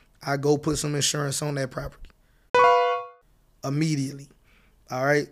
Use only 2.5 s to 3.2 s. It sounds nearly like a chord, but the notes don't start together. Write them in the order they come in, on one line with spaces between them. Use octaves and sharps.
B4 C#6 F5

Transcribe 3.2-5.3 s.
immediately. All right.